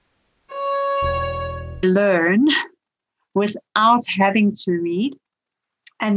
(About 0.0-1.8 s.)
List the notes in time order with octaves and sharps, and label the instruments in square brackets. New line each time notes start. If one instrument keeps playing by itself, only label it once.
[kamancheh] C#5
[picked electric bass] E1